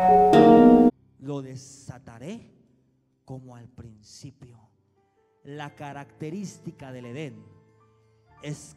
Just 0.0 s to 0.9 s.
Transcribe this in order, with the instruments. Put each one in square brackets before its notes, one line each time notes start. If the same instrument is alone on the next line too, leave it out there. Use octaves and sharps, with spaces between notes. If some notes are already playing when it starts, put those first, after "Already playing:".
Already playing: [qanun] F#3
[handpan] G#4
[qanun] A#3 [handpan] D#4
[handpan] B3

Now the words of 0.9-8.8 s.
lo desataré como al principio. La característica del Edén es